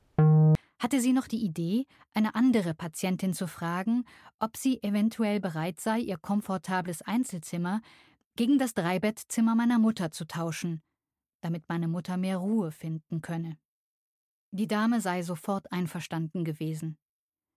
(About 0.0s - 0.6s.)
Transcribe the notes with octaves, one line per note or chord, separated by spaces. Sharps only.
D#3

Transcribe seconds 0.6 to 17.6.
hatte sie noch die Idee, eine andere Patientin zu fragen, ob sie eventuell bereit sei, ihr komfortables Einzelzimmer gegen das Dreibettzimmer meiner Mutter zu tauschen, damit meine Mutter mehr Ruhe finden könne. Die Dame sei sofort einverstanden gewesen.